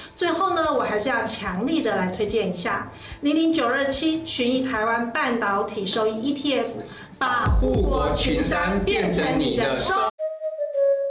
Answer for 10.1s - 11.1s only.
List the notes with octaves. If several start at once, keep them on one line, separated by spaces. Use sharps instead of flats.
D#5
D#5
D5
C#5